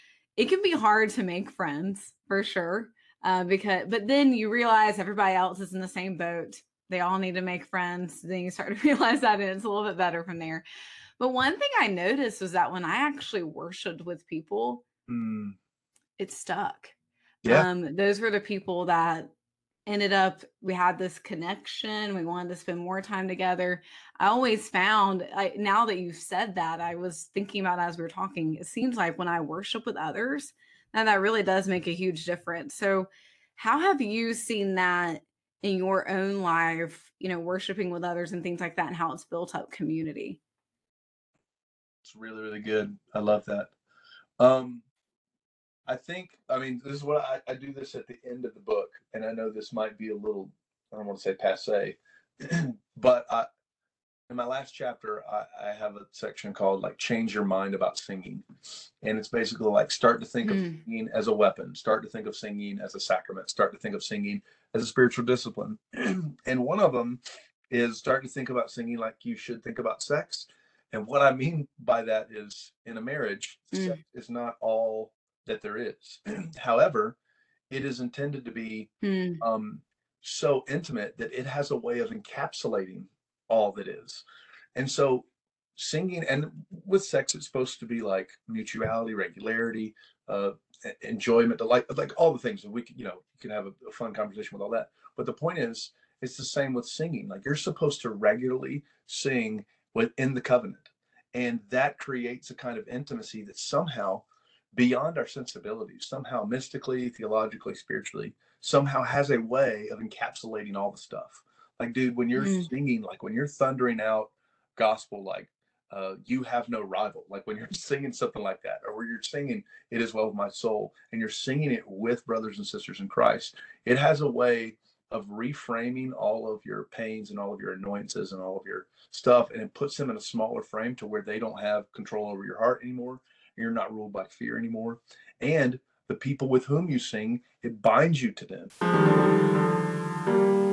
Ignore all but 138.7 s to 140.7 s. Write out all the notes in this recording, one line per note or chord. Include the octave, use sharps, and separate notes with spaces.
F3 G#3
D#3 G3
D3 F3
D#3 G3
D3 F3
G3 A#3